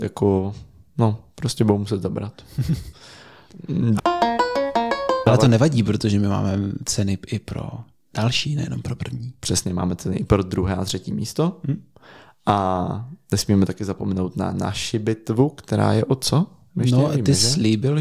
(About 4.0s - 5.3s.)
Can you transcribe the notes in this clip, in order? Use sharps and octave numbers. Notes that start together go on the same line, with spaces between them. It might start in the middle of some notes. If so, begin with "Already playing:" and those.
F4
A#3
B4
C#4
A#3
C#5
C5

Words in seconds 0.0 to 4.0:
jako, no, prostě budou muset zabrat. Dávat...